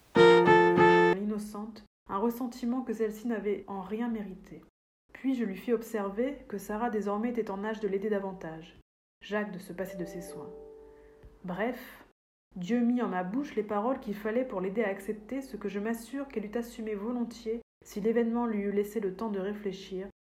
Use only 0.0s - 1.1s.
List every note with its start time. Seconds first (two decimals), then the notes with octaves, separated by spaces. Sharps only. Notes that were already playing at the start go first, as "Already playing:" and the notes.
0.16 F3 A#4
0.46 F3 A4
0.77 F3 A4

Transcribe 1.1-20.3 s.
l'innocente un ressentiment que celle-ci n'avait en rien mérité. Puis je lui fis observer que Sarah désormais était en âge de l'aider davantage, Jacques de se passer de ses soins. Bref, Dieu mit en ma bouche les paroles qu'il fallait pour l'aider à accepter ce que je m'assure qu'elle eût assumé volontiers si l'événement lui eût laissé le temps de réfléchir,